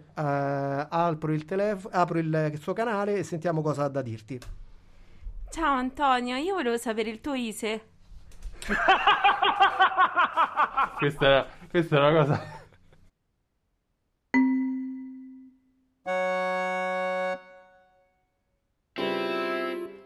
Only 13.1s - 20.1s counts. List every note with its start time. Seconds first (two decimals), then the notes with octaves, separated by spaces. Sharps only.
14.34 C4
16.07 F#3 C#5 F#5
18.98 C#3 G3 C4 E4 F4 B4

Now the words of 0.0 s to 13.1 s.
Eh, apro il telefono, apro il, il suo canale e sentiamo cosa ha da dirti. Ciao Antonio, io volevo sapere il tuo ISE. questa, era, questa è una cosa.